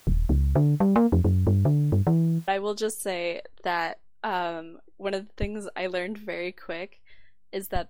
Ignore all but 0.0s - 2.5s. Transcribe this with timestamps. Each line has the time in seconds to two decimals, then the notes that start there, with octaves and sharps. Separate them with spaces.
0.07 D#1
0.29 C#2
0.55 D3
0.80 G3
0.96 A#3
1.12 F2
1.24 F#2
1.47 G2
1.65 D3
1.92 G2
2.07 E3